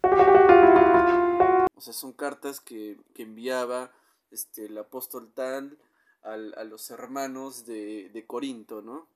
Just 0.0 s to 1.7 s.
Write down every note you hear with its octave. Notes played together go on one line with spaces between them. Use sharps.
F#4
G4
F#4
G4
F#4
F4
E4
F4
F4
F#4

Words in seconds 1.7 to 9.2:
O sea, son cartas que, que enviaba este, el apóstol tal al, a los hermanos de, de Corinto, ¿no?